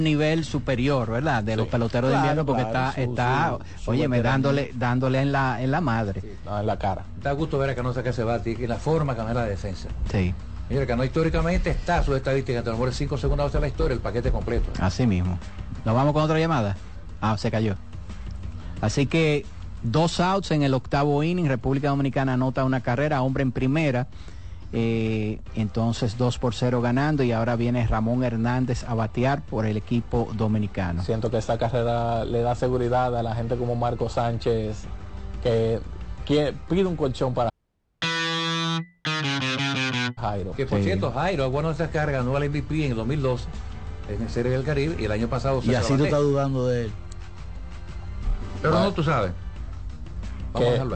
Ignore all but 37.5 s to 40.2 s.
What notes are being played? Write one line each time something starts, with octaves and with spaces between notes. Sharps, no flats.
E3
D#3
C#3
C3
C#3
C3
B2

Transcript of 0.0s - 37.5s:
nivel superior, ¿verdad? De los peloteros de invierno porque claro, está, su- está, su- su óyeme, veteranía. dándole, dándole en la, en la madre. No, en la cara. Da gusto ver a Cano que se va y la forma que no es la defensa. Sí, Mira, Cano históricamente está sus estadísticas, a lo mejor 5 segundos de la historia, el paquete completo. así mismo. Nos vamos con otra llamada. Ah, se cayó. Así que dos outs en el octavo inning, República Dominicana anota una carrera, hombre en primera. Eh, entonces 2 por 0 ganando y ahora viene Ramón Hernández a batear por el equipo dominicano. Siento que esta carrera le da seguridad a la gente como Marco Sánchez, que, que pide un colchón para